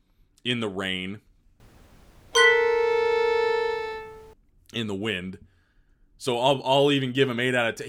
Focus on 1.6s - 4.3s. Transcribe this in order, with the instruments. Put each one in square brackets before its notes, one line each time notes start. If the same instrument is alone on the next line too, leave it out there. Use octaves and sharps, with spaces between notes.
[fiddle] A4 [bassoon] A#4 [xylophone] C6 F#6 B6